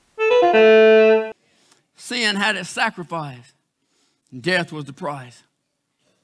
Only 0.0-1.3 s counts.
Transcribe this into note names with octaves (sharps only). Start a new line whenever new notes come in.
A4
B4
F4
A3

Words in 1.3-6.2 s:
Sin had its sacrifice, death was the price.